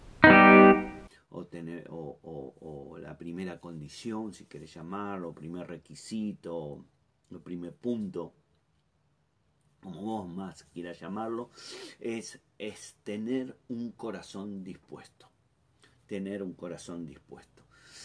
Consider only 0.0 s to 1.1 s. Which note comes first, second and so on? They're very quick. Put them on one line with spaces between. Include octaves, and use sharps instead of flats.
D#4 B3 G3 G4